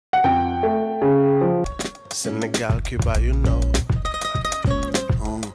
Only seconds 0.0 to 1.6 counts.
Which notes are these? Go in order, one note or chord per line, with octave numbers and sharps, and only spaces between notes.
F#5
F2 G5
A3
C#3
F3